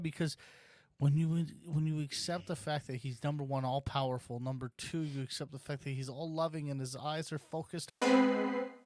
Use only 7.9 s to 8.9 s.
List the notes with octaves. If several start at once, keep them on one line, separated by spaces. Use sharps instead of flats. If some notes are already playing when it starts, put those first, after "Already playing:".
G#3 B3 C4 B4 B5 C7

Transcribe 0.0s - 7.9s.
Because when you when you accept the fact that he's number one, all powerful. Number two, you accept the fact that he's all loving and his eyes are focused